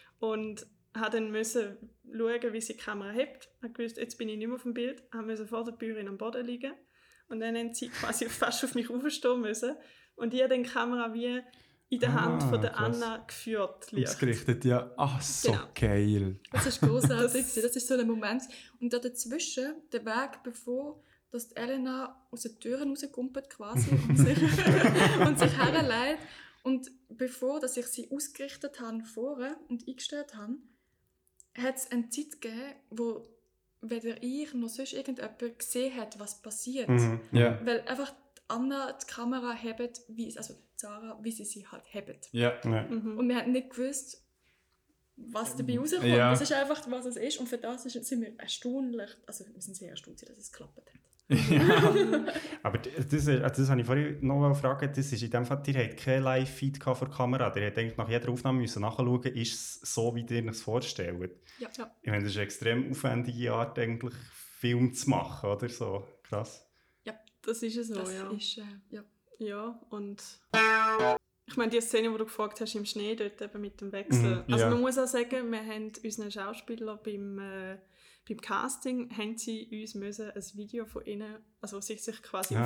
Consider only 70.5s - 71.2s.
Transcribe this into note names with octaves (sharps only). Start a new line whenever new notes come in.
A3
B2